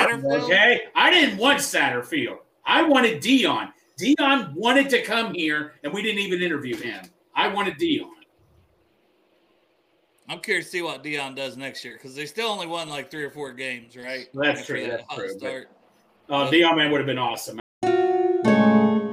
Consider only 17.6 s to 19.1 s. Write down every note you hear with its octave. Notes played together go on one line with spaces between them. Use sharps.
F4 F#4
A2 C#3 G#3 A3 C#5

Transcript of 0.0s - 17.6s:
horrible, okay? I didn't want Satterfield. I wanted Deion. Deion wanted to come here, and we didn't even interview him. I wanted Deion. I'm curious to see what Deion does next year because they still only won like three or four games, right? That's After true, that that's hot true, but- Start. Uh, Deion man would have been awesome.